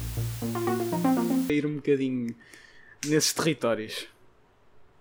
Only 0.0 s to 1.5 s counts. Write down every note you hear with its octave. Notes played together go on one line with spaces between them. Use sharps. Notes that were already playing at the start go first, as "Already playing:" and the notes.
Already playing: A#1
A#2
A#2
F4
A#2 F#4
F4
F3 D#4
C4
F3 A#3
C4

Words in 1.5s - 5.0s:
ir um bocadinho nesses territórios.